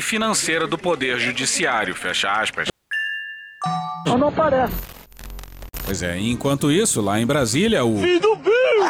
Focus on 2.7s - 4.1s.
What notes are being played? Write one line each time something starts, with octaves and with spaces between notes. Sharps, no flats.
G#6 A6 F7
E3 F#5 D6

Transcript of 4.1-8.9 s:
Mas não parece. Pois é, enquanto isso, lá em Brasília, o.